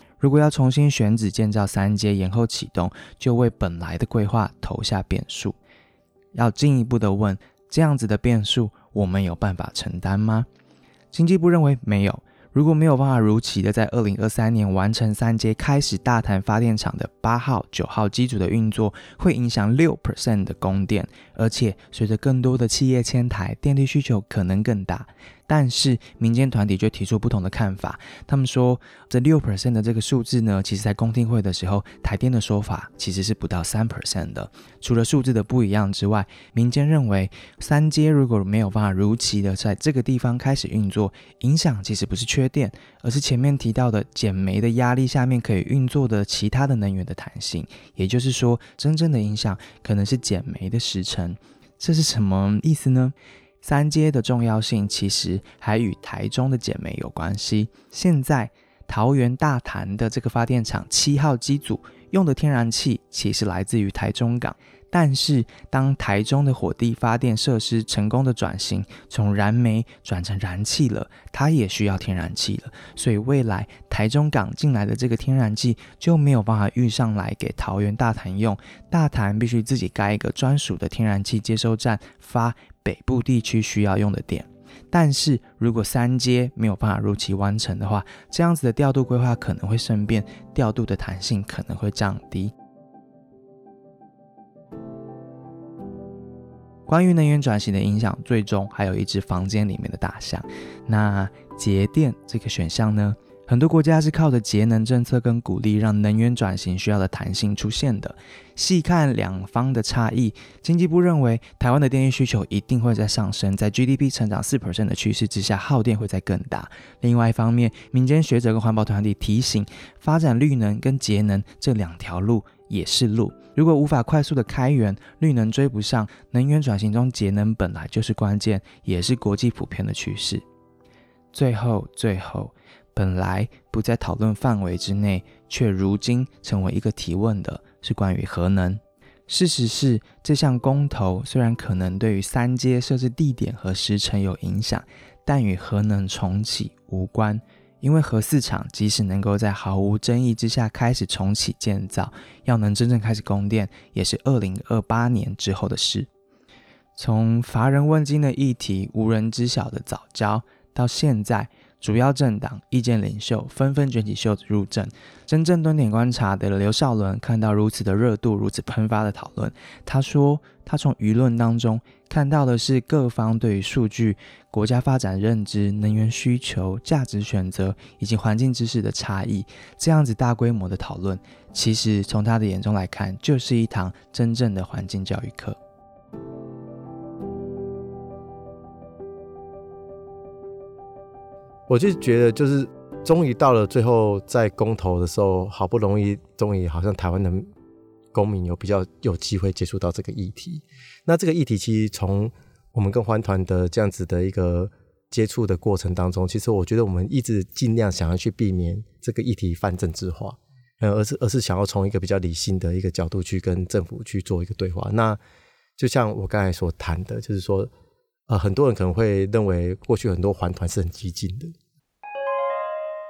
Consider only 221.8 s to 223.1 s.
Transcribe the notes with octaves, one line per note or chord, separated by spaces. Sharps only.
G#5
C#5
C6
F5
D#5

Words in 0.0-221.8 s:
如果要重新选址建造三阶，延后启动，就为本来的规划投下变数。要进一步的问，这样子的变数，我们有办法承担吗？经济部认为没有。如果没有办法如期的在二零二三年完成三阶，开始大谈发电厂的八号、九号机组的运作，会影响六 percent 的供电，而且随着更多的企业迁台，电力需求可能更大。但是民间团体却提出不同的看法。他们说，这六 percent 的这个数字呢，其实在公听会的时候，台电的说法其实是不到三 percent 的。除了数字的不一样之外，民间认为三阶如果没有办法如期的在这个地方开始运作，影响其实不是缺电，而是前面提到的减煤的压力下面可以运作的其他的能源的弹性。也就是说，真正的影响可能是减煤的时程。这是什么意思呢？三阶的重要性其实还与台中的减煤有关系。现在桃园大潭的这个发电厂七号机组用的天然气其实来自于台中港。但是，当台中的火地发电设施成功的转型，从燃煤转成燃气了，它也需要天然气了。所以，未来台中港进来的这个天然气就没有办法运上来给桃园大潭用，大潭必须自己盖一个专属的天然气接收站，发北部地区需要用的电。但是如果三阶没有办法如期完成的话，这样子的调度规划可能会生变，调度的弹性可能会降低。关于能源转型的影响，最终还有一只房间里面的大象。那节电这个选项呢？很多国家是靠着节能政策跟鼓励，让能源转型需要的弹性出现的。细看两方的差异，经济部认为台湾的电力需求一定会在上升，在 GDP 成长四 percent 的趋势之下，耗电会在更大。另外一方面，民间学者跟环保团体提醒，发展绿能跟节能这两条路也是路。如果无法快速的开源，绿能追不上，能源转型中节能本来就是关键，也是国际普遍的趋势。最后，最后，本来不在讨论范围之内，却如今成为一个提问的是关于核能。事实是，这项公投虽然可能对于三阶设置地点和时程有影响，但与核能重启无关。因为核四厂即使能够在毫无争议之下开始重启建造，要能真正开始供电，也是二零二八年之后的事。从乏人问津的议题、无人知晓的早教，到现在。主要政党、意见领袖纷纷卷起袖子入阵。真正蹲点观察的刘少伦看到如此的热度、如此喷发的讨论，他说：“他从舆论当中看到的是各方对于数据、国家发展认知、能源需求、价值选择以及环境知识的差异。这样子大规模的讨论，其实从他的眼中来看，就是一堂真正的环境教育课。”我就觉得，就是终于到了最后，在公投的时候，好不容易，终于好像台湾的公民有比较有机会接触到这个议题。那这个议题其实从我们跟欢团的这样子的一个接触的过程当中，其实我觉得我们一直尽量想要去避免这个议题泛政治化，嗯，而是而是想要从一个比较理性的一个角度去跟政府去做一个对话。那就像我刚才所谈的，就是说。呃，很多人可能会认为过去很多环团是很激进的。